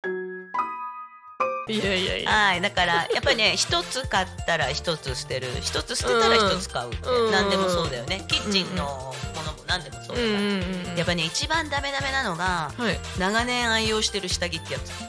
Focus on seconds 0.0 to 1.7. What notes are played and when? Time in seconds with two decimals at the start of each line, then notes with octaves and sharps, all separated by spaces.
0.04 F#3 G#6
0.54 B5 D#6
1.40 C5 D6 D#7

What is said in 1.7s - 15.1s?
いやいやいや。はいだからやっぱりね一つ買ったら一つ捨てる。一つ捨てたら一つ買うって、うん。何でもそうだよね。キッチンのものも何でもそうだから、うんうんうんやっぱね一番ダメダメなのがはい。長年愛用してる下着ってやつ。